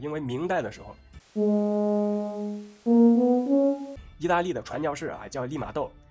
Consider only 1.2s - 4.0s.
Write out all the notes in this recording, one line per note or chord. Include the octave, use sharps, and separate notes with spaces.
G#3
A#3
B3
C#4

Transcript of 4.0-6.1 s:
意大利的传教士啊叫利玛窦，